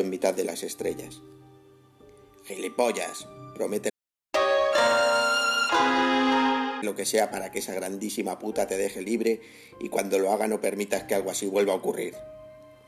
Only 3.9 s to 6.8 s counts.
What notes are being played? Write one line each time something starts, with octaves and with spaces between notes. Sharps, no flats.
G4 C#5 D#5
A#3 C4 D5 F6
C4 F4 G#4 B4
A#4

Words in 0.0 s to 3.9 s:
en mitad de las estrellas. Gilipollas, promete